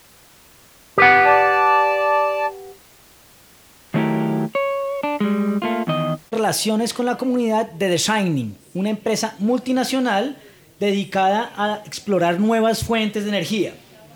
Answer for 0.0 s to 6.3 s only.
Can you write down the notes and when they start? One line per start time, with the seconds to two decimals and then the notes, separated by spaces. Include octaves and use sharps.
0.98 G4 B4 F#5
1.26 D5 A5
3.94 D#3 F#3 A3 E4 G4 A#4
4.55 C#5
5.03 D4
5.20 G3 G#3
5.62 A3 A#3 F4
5.87 E2 D#3 D#5